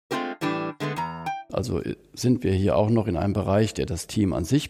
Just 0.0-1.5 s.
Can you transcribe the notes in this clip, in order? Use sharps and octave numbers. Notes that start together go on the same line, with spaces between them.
G#3 A3 C4 F4 G4 A#4
A2 E3 G3 D4
D3 G#3 A3 B3
E2 A#5
G5